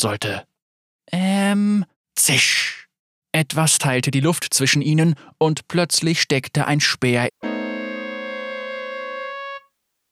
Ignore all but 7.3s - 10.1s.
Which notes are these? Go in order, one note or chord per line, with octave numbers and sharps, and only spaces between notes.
A3 B3 D#4 C5 C#5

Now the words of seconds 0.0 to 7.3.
sollte. Ähm, Zisch! Etwas teilte die Luft zwischen ihnen, und plötzlich steckte ein Speer